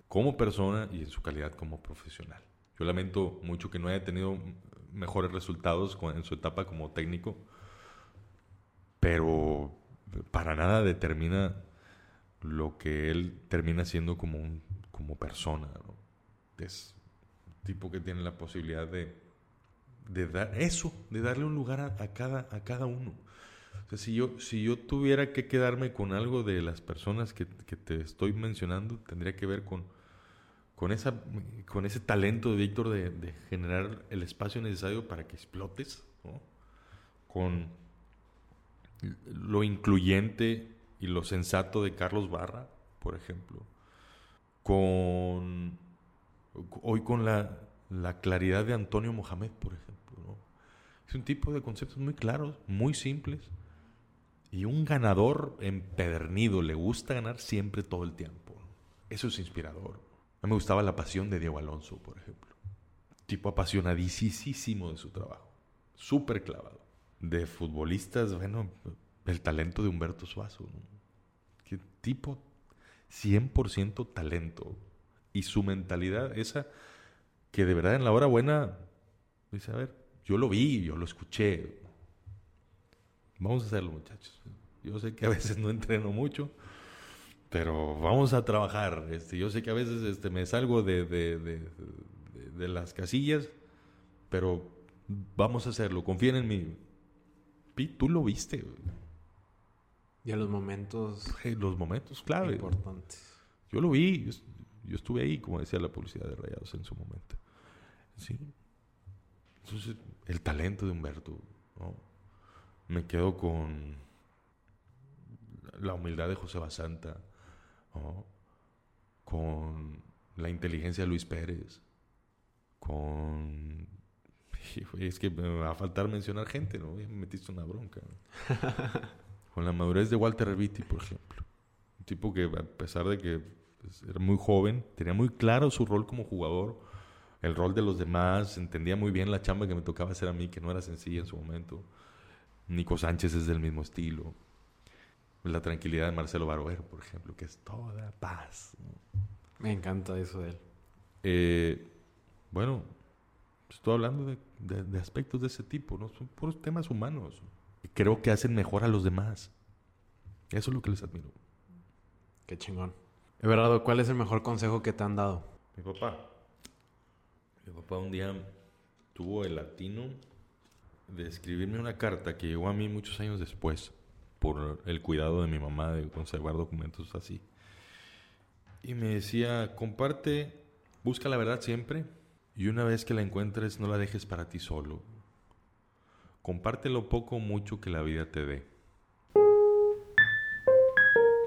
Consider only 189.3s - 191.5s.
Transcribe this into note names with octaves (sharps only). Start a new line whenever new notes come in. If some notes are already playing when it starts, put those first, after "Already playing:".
G#4
A6
C5
G#6
A#4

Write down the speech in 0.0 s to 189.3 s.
como persona y en su calidad como profesional. Yo lamento mucho que no haya tenido mejores resultados en su etapa como técnico, pero para nada determina lo que él termina siendo como, como persona. Es un tipo que tiene la posibilidad de de dar eso, de darle un lugar a, cada, a cada uno. O sea, si yo, si yo tuviera que quedarme con algo de las personas que, te estoy mencionando, tendría que ver con, con, esa, con ese talento de Víctor de, generar el espacio necesario para que explotes, con lo incluyente y lo sensato de Carlos Barra, por ejemplo, con hoy con la la claridad de Antonio Mohamed, por ejemplo. Es un tipo de conceptos muy claros, muy simples. Y un ganador empedernido, le gusta ganar siempre todo el tiempo. Eso es inspirador. A mí me gustaba la pasión de Diego Alonso, por ejemplo. Tipo apasionadísimo de su trabajo. Súper clavado. De futbolistas, bueno, el talento de Humberto Suazo. Qué tipo 100% talento. Y su mentalidad, esa que de verdad en la hora buena dice, a ver, yo lo vi, yo lo escuché. Vamos a hacerlo, muchachos. Yo sé que a veces no entreno mucho, pero vamos a trabajar. Este, yo sé que a veces este, me salgo de, de, las casillas, pero vamos a hacerlo. Confíen en mí. Pi, tú lo viste. Y a los momentos. Los momentos clave. Importantes. Yo lo vi. Yo, estuve ahí, como decía la publicidad de Rayados en su momento. Sí. Entonces, el talento de Humberto, ¿no? Me quedo con la humildad de José Basanta, ¿no? con la inteligencia de Luis Pérez, con... Es que me va a faltar mencionar gente, ¿no? Me metiste una bronca. con la madurez de Walter Reviti, por ejemplo. Un tipo que a pesar de que pues, era muy joven, tenía muy claro su rol como jugador, el rol de los demás, entendía muy bien la chamba que me tocaba hacer a mí, que no era sencilla en su momento. Nico Sánchez es del mismo estilo. La tranquilidad de Marcelo Baroero, por ejemplo, que es toda paz. Me encanta eso de él. Eh, bueno, estoy hablando de, aspectos de ese tipo, ¿no? Son puros temas humanos. Creo que hacen mejor a los demás. Eso es lo que les admiro. Qué chingón. Everardo, ¿cuál es el mejor consejo que te han dado? Mi papá. Mi papá un día tuvo el latino de escribirme una carta que llegó a mí muchos años después por el cuidado de mi mamá de conservar documentos así. Y me decía, comparte, busca la verdad siempre y una vez que la encuentres no la dejes para ti solo. Comparte lo poco o mucho que la vida te dé